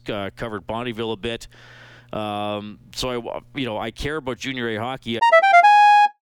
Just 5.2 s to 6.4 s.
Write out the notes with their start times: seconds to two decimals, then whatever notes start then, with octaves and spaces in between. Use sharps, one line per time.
5.22 A#5
5.32 E5
5.43 G5
5.53 F5
5.63 G#5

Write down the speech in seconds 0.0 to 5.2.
Uh, covered Bonnyville a bit. Um, so I, you know, I care about junior A hockey.